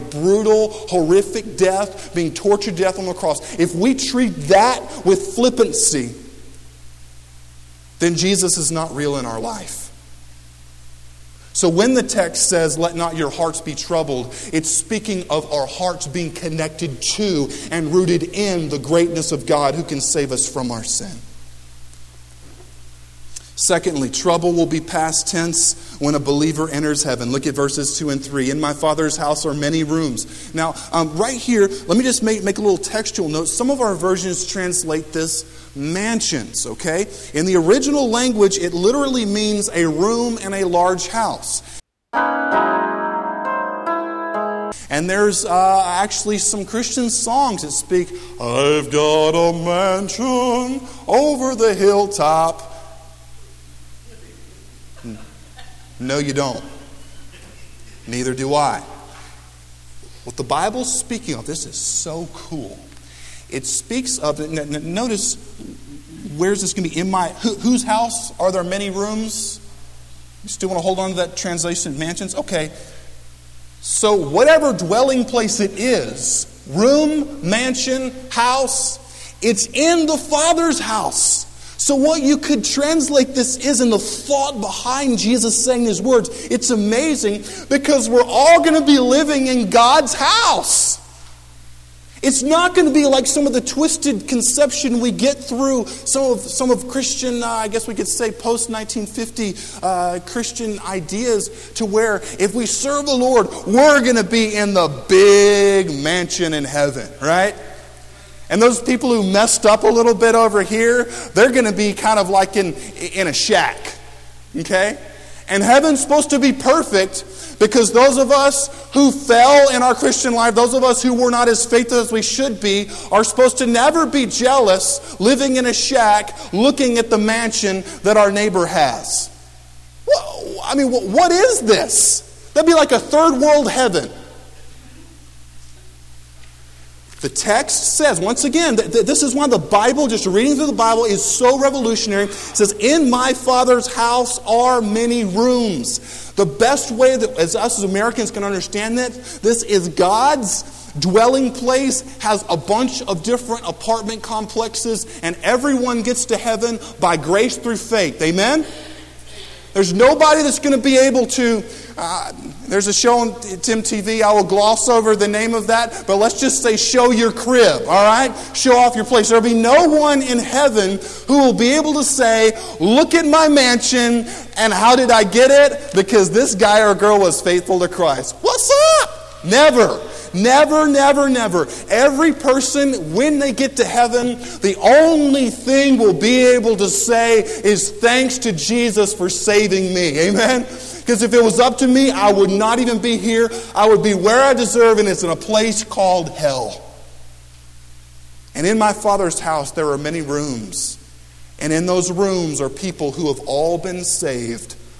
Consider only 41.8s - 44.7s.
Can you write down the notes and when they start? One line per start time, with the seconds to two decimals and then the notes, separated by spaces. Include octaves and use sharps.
42.13 A#3 C#4 D#4 B4
42.51 F#3 G#3 D#4 E4
43.45 C5
43.86 E4
44.34 G#3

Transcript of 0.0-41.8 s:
brutal, horrific death, being tortured death on the cross, if we treat that with flippancy, then Jesus is not real in our life. So when the text says, Let not your hearts be troubled, it's speaking of our hearts being connected to and rooted in the greatness of God who can save us from our sin. Secondly, trouble will be past tense when a believer enters heaven. Look at verses 2 and 3. In my Father's house are many rooms. Now, um, right here, let me just make, make a little textual note. Some of our versions translate this mansions, okay? In the original language, it literally means a room in a large house.